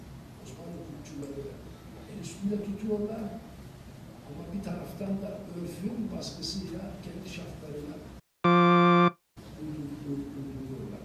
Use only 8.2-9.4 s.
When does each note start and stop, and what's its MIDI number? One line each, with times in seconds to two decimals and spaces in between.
8.44 9.08 53
8.44 9.08 86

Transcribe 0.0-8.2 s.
Osmanlı hukukçuları el üstünde tutuyorlar. Ama bir taraftan da örfün baskısıyla kendi şartlarına